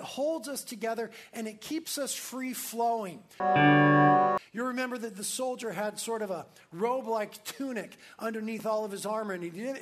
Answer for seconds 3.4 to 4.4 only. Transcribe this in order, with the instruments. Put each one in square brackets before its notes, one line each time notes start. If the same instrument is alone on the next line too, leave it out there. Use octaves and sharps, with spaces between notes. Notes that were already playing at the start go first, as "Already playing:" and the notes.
Already playing: [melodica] G3 B3 F#4 C#5
[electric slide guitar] D3